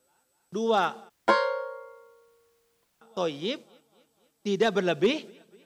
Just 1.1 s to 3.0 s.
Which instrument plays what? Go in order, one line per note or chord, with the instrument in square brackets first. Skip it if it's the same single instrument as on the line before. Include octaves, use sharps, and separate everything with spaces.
[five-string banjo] A#4 C5 C#5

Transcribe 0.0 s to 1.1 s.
dua